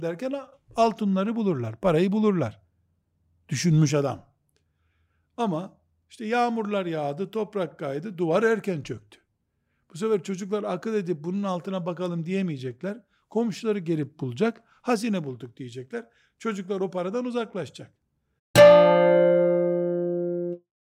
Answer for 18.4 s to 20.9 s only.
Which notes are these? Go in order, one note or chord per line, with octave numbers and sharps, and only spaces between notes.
F3 D4